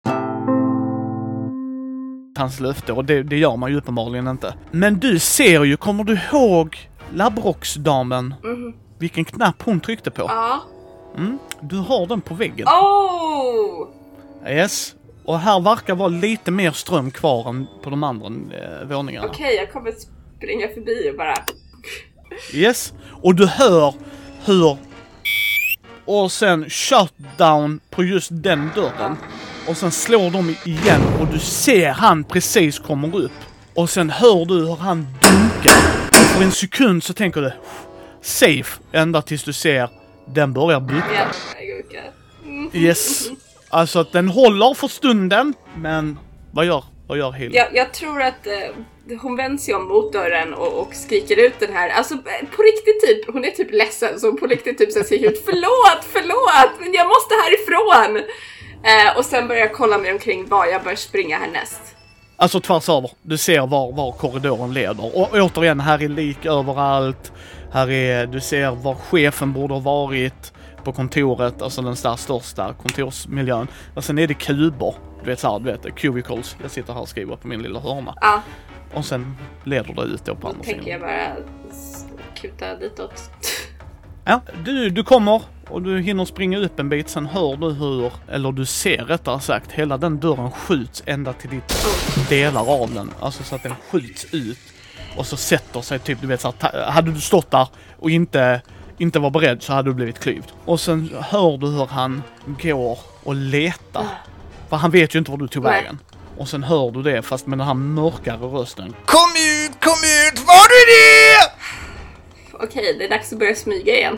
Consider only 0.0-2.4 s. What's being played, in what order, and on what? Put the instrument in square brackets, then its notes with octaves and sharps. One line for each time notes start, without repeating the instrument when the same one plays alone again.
[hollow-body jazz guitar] A2 C3 E5
[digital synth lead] C4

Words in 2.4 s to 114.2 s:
hans löfte och det, det gör man ju uppenbarligen inte. Men du ser ju, kommer du ihåg labbrocksdamen? Vilken knapp hon tryckte på? Ja. Mm, du har den på väggen. Oh! Yes. Och här verkar vara lite mer ström kvar än på de andra eh, våningarna. Okej, jag kommer springa förbi och bara... Yes. Och du hör hur... Och sen shutdown på just den dörren. Och sen slår de igen och du ser han precis kommer upp. Och sen hör du hur han dunkar. Och för en sekund så tänker du safe ända tills du ser den börjar Guka. Mm. Yes. Alltså att den håller för stunden, men vad gör, vad gör Hill? Jag, jag tror att eh, hon vänder sig om mot dörren och, och skriker ut den här, alltså eh, på riktigt typ, hon är typ ledsen så hon på riktigt typ så skriker ut förlåt, förlåt, men jag måste härifrån! Eh, och sen börjar jag kolla mig omkring var jag bör springa härnäst. Alltså tvärs över. Du ser var, var korridoren leder. Och återigen, här är lik överallt. Här är, du ser var chefen borde ha varit på kontoret, alltså den där största kontorsmiljön. Och sen är det kuber. Du vet såhär, du vet, cubicles. Jag sitter här och skriver på min lilla hörna. Ja, Och sen leder det ut då på då andra tänker jag sidan. bara kuta ditåt. Ja, du, du kommer och du hinner springa upp en bit. Sen hör du hur, eller du ser rättare sagt, hela den dörren skjuts ända till ditt delar av den. Alltså så att den skjuts ut. Och så sätter sig typ, du vet så här, hade du stått där och inte, inte var beredd så hade du blivit klyvd. Och sen hör du hur han går och letar. För han vet ju inte var du tog Nej. vägen. Och sen hör du det fast med den här mörkare rösten. Kom ut, kom ut, var du det? Okej, det är dags att börja smyga igen